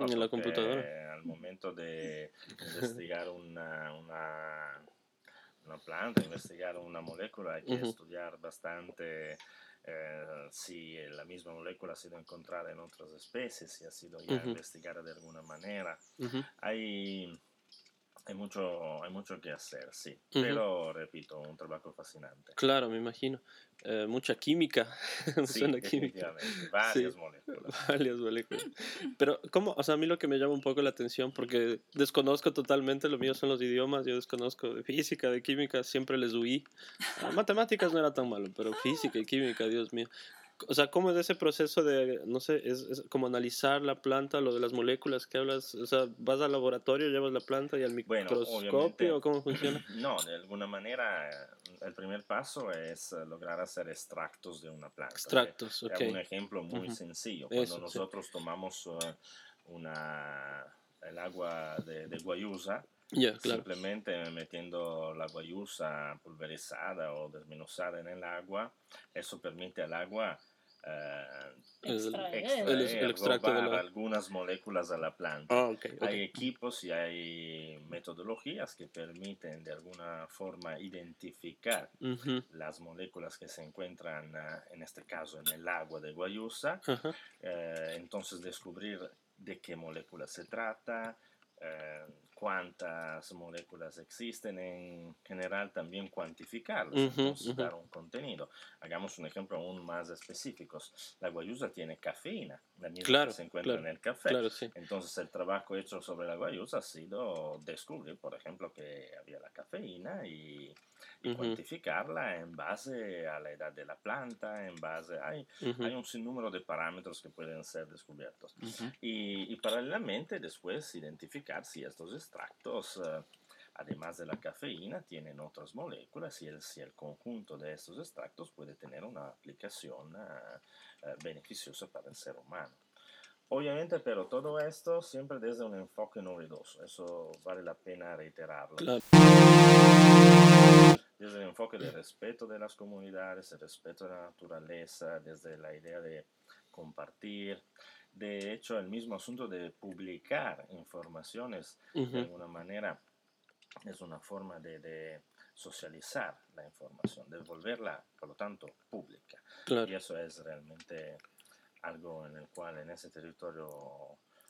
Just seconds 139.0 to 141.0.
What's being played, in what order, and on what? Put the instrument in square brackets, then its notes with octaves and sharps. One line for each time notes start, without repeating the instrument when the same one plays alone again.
[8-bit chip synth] D#3 F3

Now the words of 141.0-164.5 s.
Desde el enfoque de respeto de las comunidades, el respeto de la naturaleza, desde la idea de compartir. De hecho, el mismo asunto de publicar informaciones de alguna manera es una forma de, socializar la información, de volverla, por lo tanto, pública. Y eso es realmente algo en el cual en ese territorio